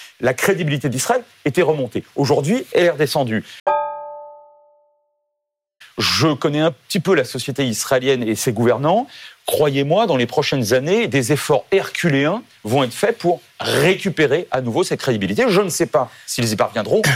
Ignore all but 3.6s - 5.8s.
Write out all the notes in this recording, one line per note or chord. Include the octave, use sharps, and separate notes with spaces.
D5 G#5 A5 D#6